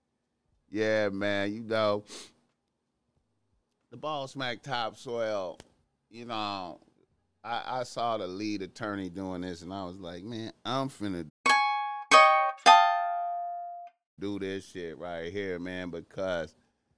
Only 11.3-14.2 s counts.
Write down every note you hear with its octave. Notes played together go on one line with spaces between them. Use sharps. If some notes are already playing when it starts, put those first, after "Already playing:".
G#5 C#6
C#5 D#5 G5 C#6
F5 G5 A5 D#6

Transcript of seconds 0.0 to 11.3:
Yeah, man. You know, the Boss Mac Topsoil. You know, I, I saw the lead attorney doing this, and I was like, man, I'm finna